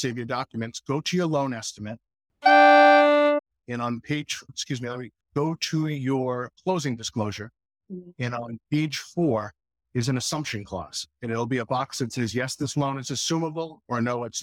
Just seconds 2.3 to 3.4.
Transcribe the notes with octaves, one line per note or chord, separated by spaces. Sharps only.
D4 G5